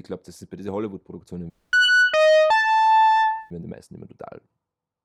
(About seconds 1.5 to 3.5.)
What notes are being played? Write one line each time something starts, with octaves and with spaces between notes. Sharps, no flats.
F#6
D#5
A5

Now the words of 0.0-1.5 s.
glaube, das ist bei diesen Hollywood-Produktionen